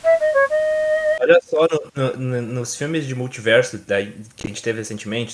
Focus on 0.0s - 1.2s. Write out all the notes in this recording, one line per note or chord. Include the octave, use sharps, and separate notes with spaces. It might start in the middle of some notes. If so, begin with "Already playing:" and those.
E5
D#5
C#5
D#5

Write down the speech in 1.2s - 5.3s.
Olha só, no- no- no- nos filmes de multiverso daí, que a gente teve recentemente,